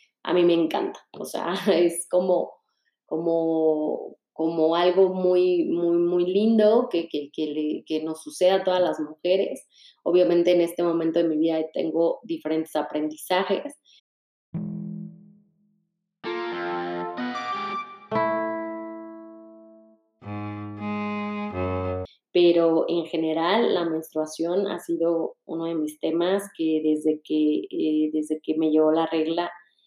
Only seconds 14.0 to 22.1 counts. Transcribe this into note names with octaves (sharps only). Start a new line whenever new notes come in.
E3 G#3
A#3 F4 A4
F2
B3 D#5 F#5
D6
G#3 G4
A3 E4
G#2
G#3
F#2